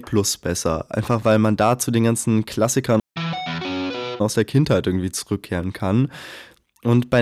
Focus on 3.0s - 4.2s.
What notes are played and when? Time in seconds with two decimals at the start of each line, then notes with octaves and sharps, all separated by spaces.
3.17 E3
3.33 F#5
3.46 E2
3.61 C#4 F#4
3.90 F#4 B4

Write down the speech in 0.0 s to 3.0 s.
Plus besser. Einfach weil man da zu den ganzen Klassikern